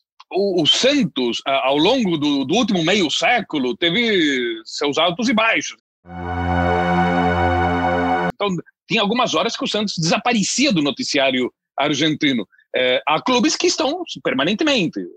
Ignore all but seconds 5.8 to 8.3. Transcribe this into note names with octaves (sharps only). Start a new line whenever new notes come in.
F2 F#5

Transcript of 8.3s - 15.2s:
Então, tinha algumas horas que o Santos desaparecia do noticiário argentino. É, há clubes que estão permanentemente,